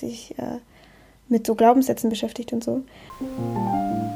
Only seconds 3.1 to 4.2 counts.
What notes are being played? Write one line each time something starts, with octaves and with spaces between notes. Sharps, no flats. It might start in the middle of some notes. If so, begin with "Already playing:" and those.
Already playing: C6
C4
A#2
G3 A5
G5
D4 F5
A2